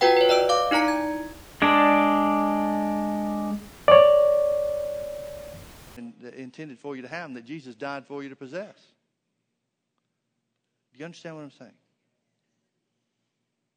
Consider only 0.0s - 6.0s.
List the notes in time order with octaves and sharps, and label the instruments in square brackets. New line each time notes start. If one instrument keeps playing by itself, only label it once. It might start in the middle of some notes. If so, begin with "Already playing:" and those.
[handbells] F4 F#4 B4 F#5 G5
B4 C#5
D5 D#5 E6 D7
F5 D6
D#4 E4 D5 A#5 C#7
G#6
[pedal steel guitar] G#3 D4 D5
[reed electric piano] C#5 D5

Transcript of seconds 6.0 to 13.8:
in, that intended for you to have and that Jesus died for you to possess. Do you understand what I'm saying?